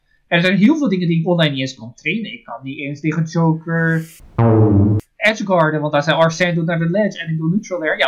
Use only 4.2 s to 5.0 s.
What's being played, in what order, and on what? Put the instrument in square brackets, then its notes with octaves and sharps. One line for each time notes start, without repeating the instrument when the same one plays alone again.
[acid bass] A#2
A2
G#2
G2
A2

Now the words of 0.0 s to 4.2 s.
Er zijn heel veel dingen die ik online niet eens kan trainen. Ik kan niet eens tegen Joker